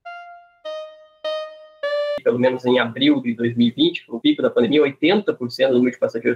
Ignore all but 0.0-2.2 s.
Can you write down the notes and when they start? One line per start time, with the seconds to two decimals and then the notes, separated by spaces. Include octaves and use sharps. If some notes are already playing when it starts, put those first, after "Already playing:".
0.05 F5
0.65 D#5
1.24 D#5
1.83 D5